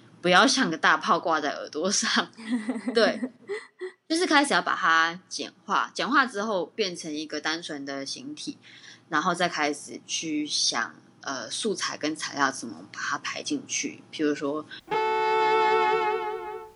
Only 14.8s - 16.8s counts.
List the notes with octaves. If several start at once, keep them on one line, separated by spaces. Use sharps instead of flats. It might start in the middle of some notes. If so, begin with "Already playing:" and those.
F#4 A4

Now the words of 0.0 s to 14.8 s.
不要像个大炮挂在耳朵上。对，就是开始要把它简化。简化之后变成一个单纯的形体，然后再开始去想，呃，素材跟材料怎么把它排进去。譬如说，